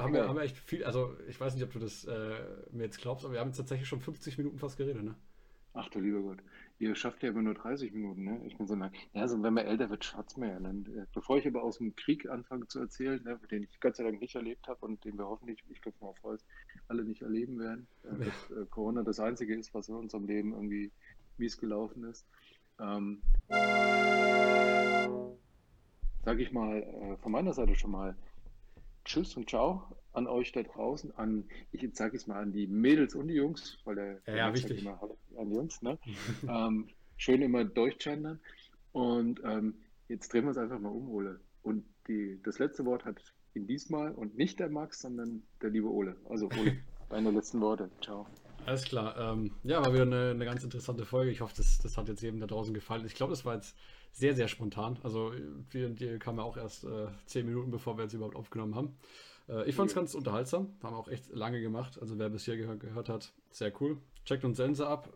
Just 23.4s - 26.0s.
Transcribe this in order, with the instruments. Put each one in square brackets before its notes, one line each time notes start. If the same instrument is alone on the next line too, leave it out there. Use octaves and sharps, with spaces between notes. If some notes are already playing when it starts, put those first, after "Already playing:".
[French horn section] B2 G#3 [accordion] F5